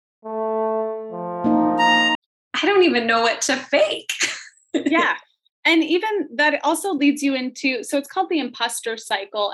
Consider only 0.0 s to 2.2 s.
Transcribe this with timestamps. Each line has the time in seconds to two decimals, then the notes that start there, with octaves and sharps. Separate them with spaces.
0.25 A3
1.12 F3
1.44 A#3 D#4
1.79 A#5